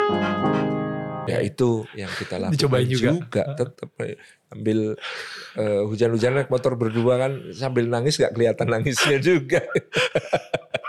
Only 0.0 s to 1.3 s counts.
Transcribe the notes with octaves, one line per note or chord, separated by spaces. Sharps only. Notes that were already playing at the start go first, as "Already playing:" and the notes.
Already playing: G#4
G2 F3 G#3
C3 D#3 G#3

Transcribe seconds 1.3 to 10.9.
Ya itu yang kita lakukan Dicobain juga. tetap eh, ambil eh, hujan-hujan naik motor berdua kan sambil nangis nggak kelihatan nangisnya juga.